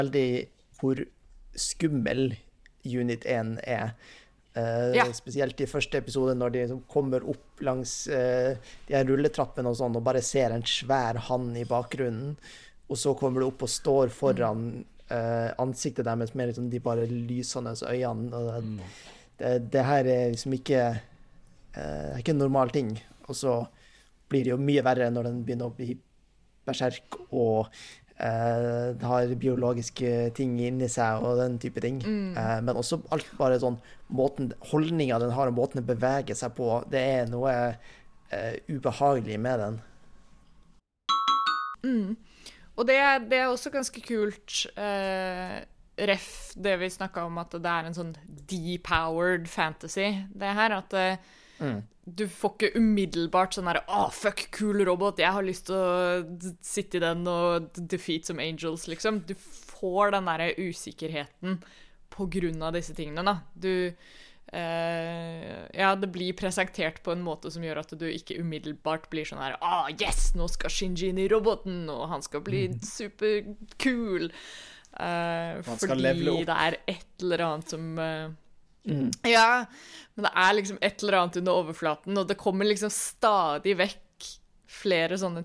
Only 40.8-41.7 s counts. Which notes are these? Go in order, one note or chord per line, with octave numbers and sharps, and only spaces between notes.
C#6 E6
C#6 E6
D#6 F#6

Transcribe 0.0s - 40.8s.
veldig hvor skummel Unit 1 er. Eh, Ja. Spesielt i første episode, når de liksom kommer opp langs uh, de her rulletrappene og sånn, og bare ser en svær hann i bakgrunnen, og så kommer du opp og står foran uh, ansiktet deres med liksom de bare lysende øynene. Og det, det, det her er liksom ikke uh, ikke en normal ting. Og så blir det jo mye verre når den begynner å bli berserk og eh, har biologiske ting inni seg og den type ting. Eh, men også alt bare sånn måten Holdninga den har, og måten den beveger seg på, det er noe uh, ubehagelig med den.